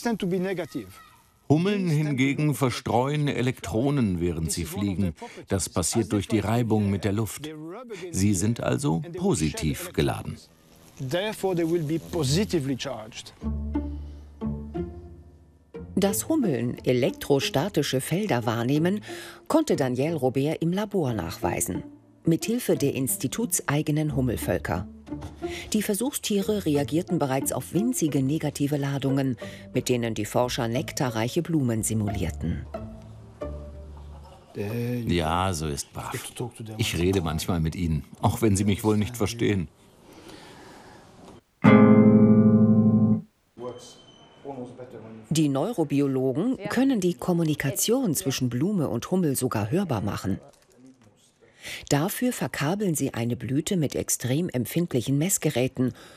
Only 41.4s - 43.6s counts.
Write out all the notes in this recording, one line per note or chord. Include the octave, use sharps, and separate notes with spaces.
E2 A2 C3 G#3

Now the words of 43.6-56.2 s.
Die Neurobiologen können die Kommunikation zwischen Blume und Hummel sogar hörbar machen. Dafür verkabeln sie eine Blüte mit extrem empfindlichen Messgeräten